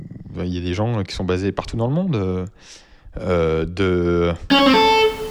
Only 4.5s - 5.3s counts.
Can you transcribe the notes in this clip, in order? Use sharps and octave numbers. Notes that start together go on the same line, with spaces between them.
C#4
C#5
C4
A4